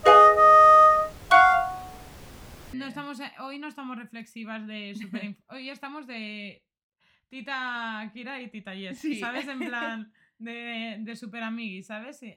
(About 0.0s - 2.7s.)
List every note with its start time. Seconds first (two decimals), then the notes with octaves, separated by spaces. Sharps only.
0.05 G#4 B4 D#5 F5 G#5
0.36 D#5
1.31 F5 F#5 C#6 F#6